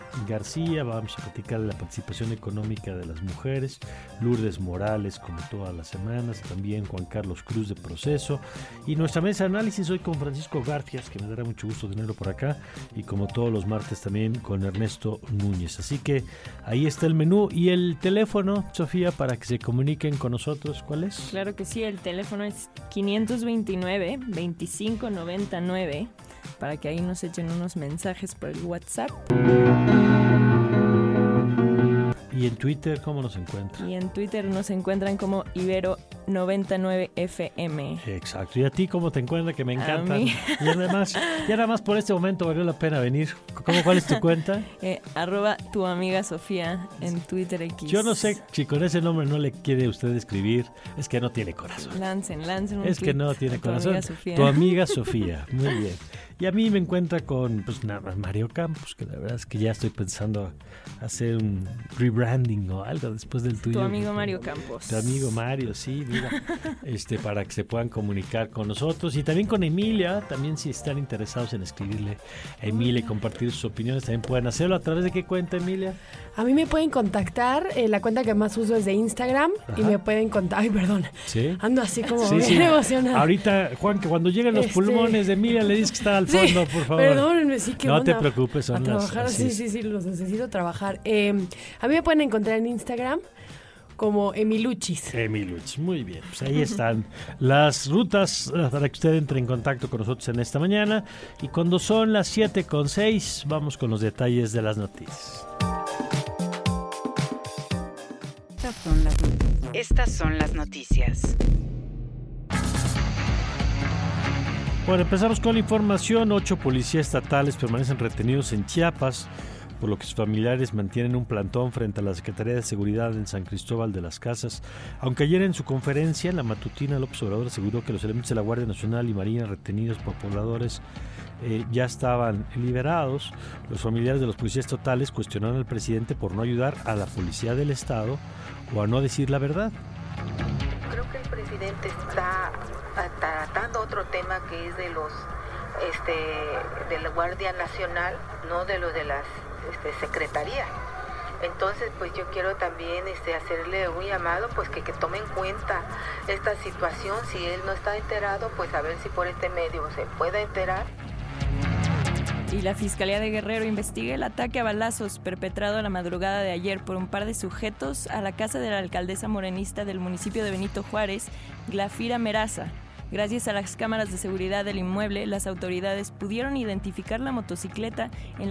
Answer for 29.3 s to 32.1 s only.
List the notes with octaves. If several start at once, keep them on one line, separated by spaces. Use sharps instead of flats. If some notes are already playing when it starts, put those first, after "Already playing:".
Already playing: C#2 B2 F#3 B3
B2 F#3 B3
B1
B2 G#3
B1
B2 G#3
A#2
G#3 B3
A#2
G#3 B3
B2
F#3 A#3
B2